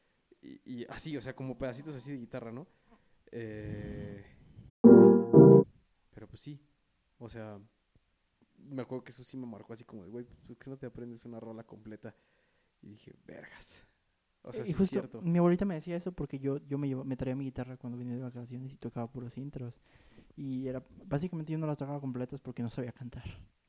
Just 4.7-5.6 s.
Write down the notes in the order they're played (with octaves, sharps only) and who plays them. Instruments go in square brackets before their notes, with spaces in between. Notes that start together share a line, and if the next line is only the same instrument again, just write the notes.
[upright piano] A#2 G3 A#3
C#3 E3 G3 A#3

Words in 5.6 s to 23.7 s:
pero pues sí, o sea, me acuerdo que eso sí me marcó así como de, güey, ¿por qué no te aprendes una rola completa? Y dije, vergas. O sea, y sí es justo cierto. mi abuelita me decía eso porque yo, yo me, lleva- me traía mi guitarra cuando venía de vacaciones y tocaba puros intros. Y era básicamente yo no las tocaba completas porque no sabía cantar.